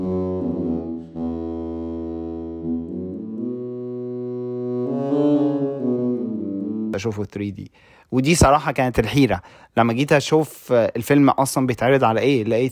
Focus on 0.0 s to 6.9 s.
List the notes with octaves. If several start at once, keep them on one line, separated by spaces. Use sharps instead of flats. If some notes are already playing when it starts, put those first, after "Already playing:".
Already playing: F#2
E2
F#2
E2
E2
E2
F#2
A2
B2
C#3
D3
C#3
C#3
B2
B2
A2
G2
A2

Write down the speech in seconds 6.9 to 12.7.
أشوفه 3 D ودي صراحة كانت الحيرة. لما جيت أشوف الفيلم أصلا بيتعرض على إيه لقيت